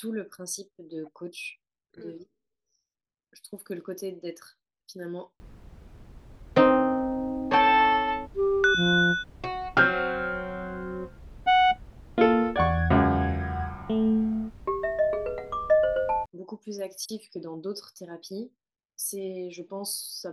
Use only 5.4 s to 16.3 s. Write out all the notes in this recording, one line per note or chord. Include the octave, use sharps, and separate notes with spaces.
C4 D#4
A4 C#5 G5 A5
G4
F#6
F3
F#4
F#3 C4 F6 G6
F#5
A#3 F4 A4
E2 D5 F#5 C#6 G#6
C#2 F#2
A3
G4
E5
D#5
G#4
B4
F#5
D6
D#5
C5
C5
A5